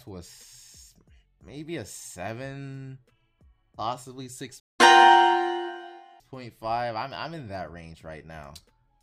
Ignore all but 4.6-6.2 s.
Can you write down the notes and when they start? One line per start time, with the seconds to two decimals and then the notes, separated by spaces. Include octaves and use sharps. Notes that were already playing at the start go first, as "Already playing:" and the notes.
4.80 F4 F#5 G5 A#5